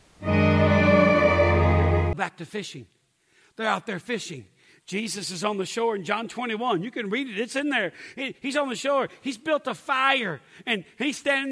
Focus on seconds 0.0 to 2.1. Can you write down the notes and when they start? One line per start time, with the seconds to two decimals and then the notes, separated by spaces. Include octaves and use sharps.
0.25 F#2 D#3 G#3 D4 D#5
0.70 D5
1.14 F2 D#3 G#3
1.58 G#4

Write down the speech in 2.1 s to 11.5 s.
back to fishing. They're out there fishing. Jesus is on the shore in John 21. You can read it, it's in there. He, he's on the shore. He's built a fire and he's standing